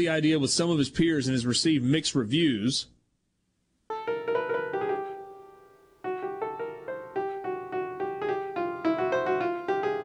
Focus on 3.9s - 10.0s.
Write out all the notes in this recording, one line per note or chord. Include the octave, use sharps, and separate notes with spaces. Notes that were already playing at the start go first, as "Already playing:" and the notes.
Already playing: A4
A#4
A#4
B4
A#4
B4
G4
G#4
G4
F#4
G4
A4
A#4
C5
G4
F#4
F#4
G4
G#4
G4
F4
E4
F#4
C5
F#4
F4
G4
G#4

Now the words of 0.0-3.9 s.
the idea with some of his peers and has received mixed reviews.